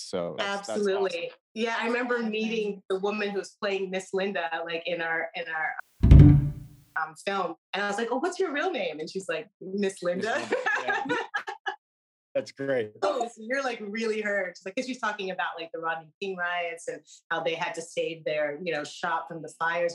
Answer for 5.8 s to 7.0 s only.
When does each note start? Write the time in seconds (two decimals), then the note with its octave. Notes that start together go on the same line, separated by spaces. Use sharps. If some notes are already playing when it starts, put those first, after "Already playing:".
6.03 A2
6.11 C3
6.19 D3